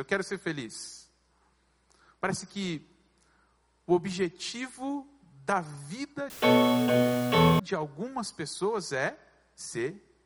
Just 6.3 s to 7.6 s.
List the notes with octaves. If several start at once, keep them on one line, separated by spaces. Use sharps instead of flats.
B2 A4 C#5
B2
E2 A4 C#5